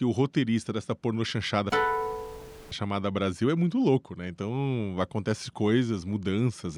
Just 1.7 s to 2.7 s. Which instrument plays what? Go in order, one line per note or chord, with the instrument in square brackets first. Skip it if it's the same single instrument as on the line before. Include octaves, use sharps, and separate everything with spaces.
[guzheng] A4 B4 F#5